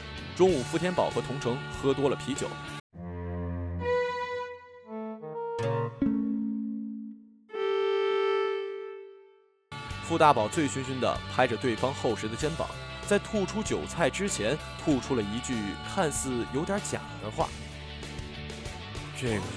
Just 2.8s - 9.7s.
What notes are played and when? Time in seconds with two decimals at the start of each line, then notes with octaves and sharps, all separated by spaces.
2.96 F2
3.84 B4
4.85 A3
5.22 D#3
5.35 A#4
5.59 A#2 C#3
6.02 A3 C#4
7.52 G4 A4